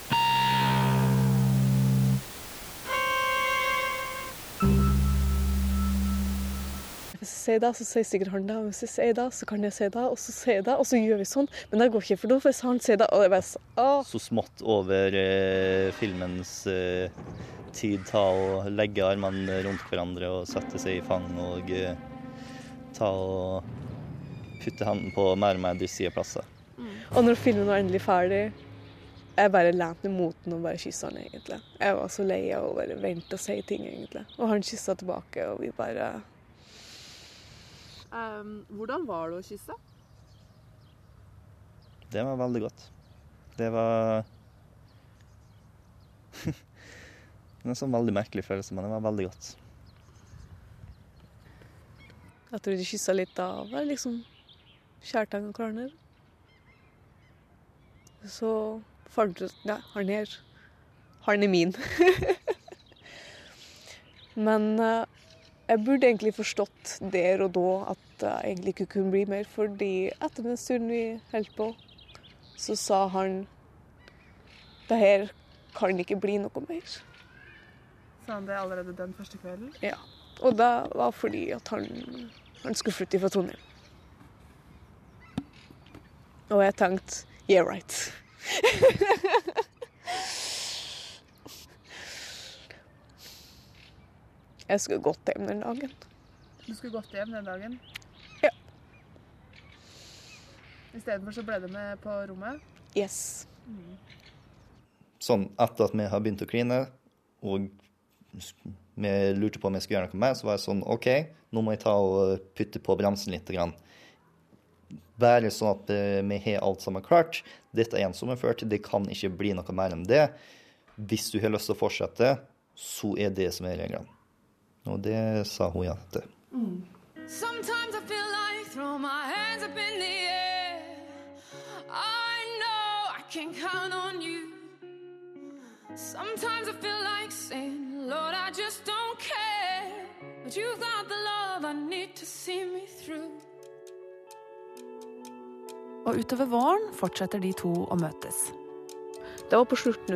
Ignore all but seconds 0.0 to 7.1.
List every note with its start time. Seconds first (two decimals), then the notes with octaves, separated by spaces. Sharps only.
0.11 C2 A#5
2.86 C5 C#5
4.60 C#2 G3 E6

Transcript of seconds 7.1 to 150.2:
Hvis jeg sier det, så sier sikkert han det. og Hvis jeg sier det, så kan jeg si det. Og så sier jeg det, og så gjør vi sånn. Men det går ikke, for da får han si det. Og jeg bare så, ah. Så smått over eh, filmens eh, tid ta og legge armene rundt hverandre og sette seg i fang og eh, ta og putte hendene på mer og mer dristige plasser. Og når filmen var endelig ferdig, jeg bare lente meg mot den og bare kyssa han, egentlig. Jeg var så lei av å bare vente og si ting, egentlig. Og han kyssa tilbake, og vi bare hvordan var det å kysse? Det var veldig godt. Det var en sånn veldig merkelig følelse, men det var veldig godt. Jeg tror de kyssa litt da. Var liksom kjærtegn og klarner. Så jeg ut Nei, han her Han er min. Men eh, jeg burde egentlig forstått der og da at jeg egentlig ikke kunne bli mer, fordi etter den stunden vi holdt på, så sa han det her kan ikke bli noe mer. Sa han det allerede den første kvelden? Ja. Og det var fordi at han, han skulle flytte fra Trondheim. Og jeg tenkte yeah, right. jeg skulle gått hjem den dagen. Du skulle gått hjem den dagen? Ja. Istedenfor så ble du med på rommet? Yes. Sånn etter at vi har begynt å kline, og vi lurte på om jeg skulle gjøre noe mer, så var jeg sånn OK, nå må jeg ta og putte på bremsen litt. Grann. Bare sånn at eh, vi har alt sammen klart. Dette er en sommerført, det kan ikke bli noe mer enn det. Hvis du har lyst til å fortsette, så er det som er reglene. Og det sa hun ja til. Sometimes I feel like throw my hands up in the air. I know I can count on you. Sometimes I feel like saying, Lord, I just don't care. But you've got the love I need to see me through. Og utover våren fortsetter de to å møtes. Det var på slutten